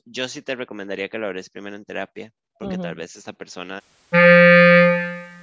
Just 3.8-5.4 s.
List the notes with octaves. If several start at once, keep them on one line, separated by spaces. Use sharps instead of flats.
F3